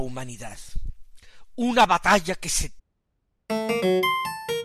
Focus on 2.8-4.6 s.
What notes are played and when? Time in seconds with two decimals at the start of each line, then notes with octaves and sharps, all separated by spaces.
3.50 A3
3.69 A#3
3.83 F#3
4.03 C6
4.25 A5
4.49 A#4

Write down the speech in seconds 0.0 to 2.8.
humanidad. Una batalla que se